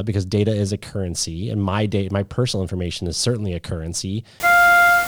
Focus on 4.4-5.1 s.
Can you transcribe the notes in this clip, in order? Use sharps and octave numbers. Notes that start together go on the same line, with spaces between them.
F5